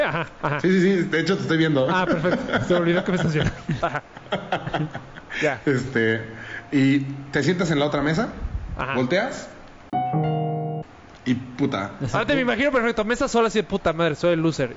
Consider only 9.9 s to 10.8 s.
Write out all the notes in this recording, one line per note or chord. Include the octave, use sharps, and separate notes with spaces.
C3 F#5
D#3
F5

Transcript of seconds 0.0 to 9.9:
Ajá, ajá. Sí, sí, sí, de hecho te estoy viendo. Ah, perfecto. Se olvidó que me estás viendo. Ajá. Ya. Este, y te sientas en la otra mesa, Ajá. volteas